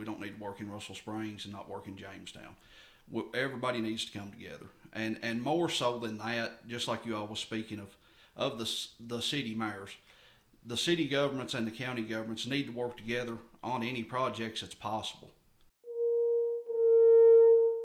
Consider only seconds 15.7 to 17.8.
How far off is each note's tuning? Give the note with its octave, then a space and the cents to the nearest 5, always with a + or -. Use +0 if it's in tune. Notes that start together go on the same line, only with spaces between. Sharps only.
A#4 +10
A#4 -30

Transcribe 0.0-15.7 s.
We don't need to work in Russell Springs and not work in Jamestown. Everybody needs to come together, and and more so than that, just like you all was speaking of, of the the city mayors, the city governments and the county governments need to work together on any projects that's possible.